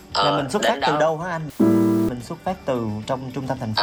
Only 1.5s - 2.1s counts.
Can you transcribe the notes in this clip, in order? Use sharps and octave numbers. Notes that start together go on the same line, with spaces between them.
A2 G3 A#3 E4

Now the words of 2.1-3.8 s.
Mình xuất phát từ trong trung tâm thành phố.